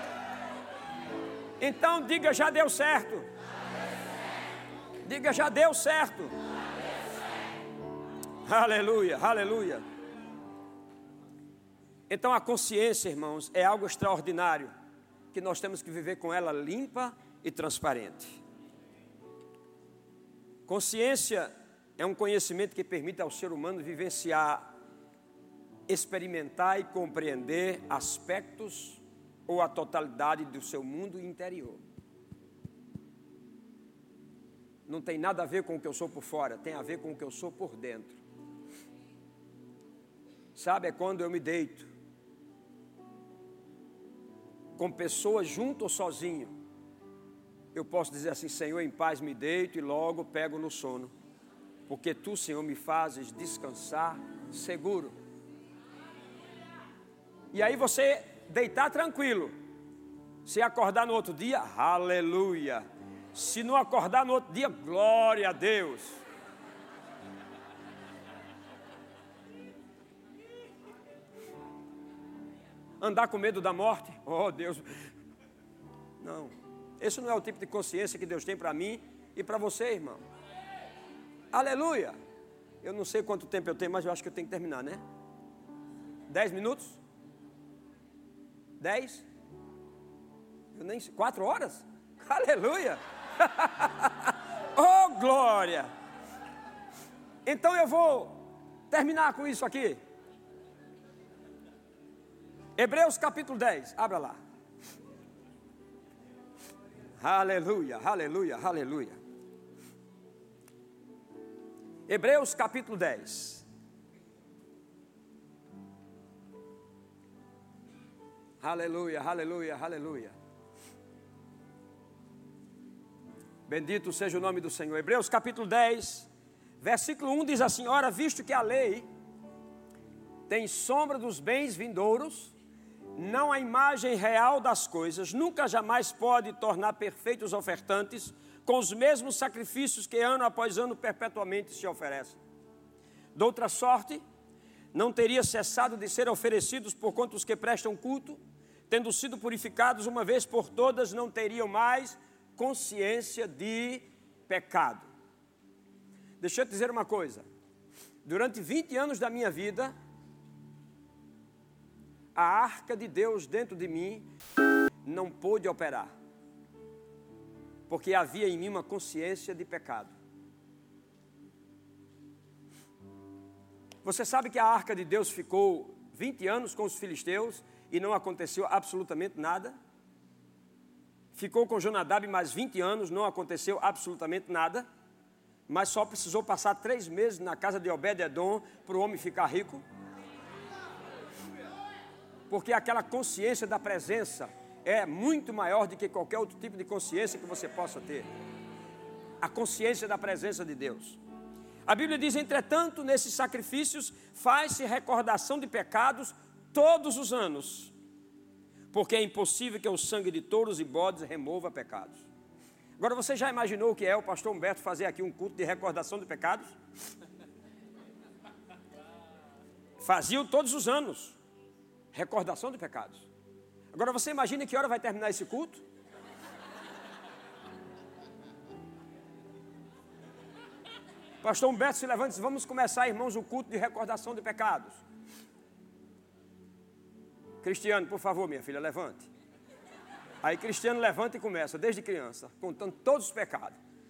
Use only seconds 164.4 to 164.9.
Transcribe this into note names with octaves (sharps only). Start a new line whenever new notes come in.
C#4 E4 G#4 E6 G6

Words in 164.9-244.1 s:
não pôde operar. Porque havia em mim uma consciência de pecado. Você sabe que a arca de Deus ficou 20 anos com os filisteus e não aconteceu absolutamente nada? ficou com Jonadab mais 20 anos, não aconteceu absolutamente nada, mas só precisou passar três meses na casa de Obed-Edom para o homem ficar rico. Porque aquela consciência da presença é muito maior do que qualquer outro tipo de consciência que você possa ter. A consciência da presença de Deus. A Bíblia diz, entretanto, nesses sacrifícios faz-se recordação de pecados todos os anos porque é impossível que o sangue de touros e bodes remova pecados. Agora você já imaginou o que é o pastor Humberto fazer aqui um culto de recordação de pecados? Faziam todos os anos recordação de pecados. Agora você imagina que hora vai terminar esse culto? Pastor Humberto se levanta e diz: Vamos começar, irmãos, o culto de recordação de pecados. Cristiano, por favor, minha filha, levante. Aí Cristiano levanta e começa, desde criança, contando todos os pecados.